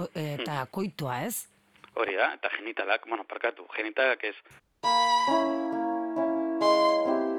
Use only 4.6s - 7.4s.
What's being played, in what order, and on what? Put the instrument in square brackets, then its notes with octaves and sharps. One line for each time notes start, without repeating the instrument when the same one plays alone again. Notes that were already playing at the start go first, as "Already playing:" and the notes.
[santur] A#3 [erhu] B5
[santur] C#4 E4
A#3
C#4 E4
[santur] G#3 [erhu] C6
[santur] C4 E4 G4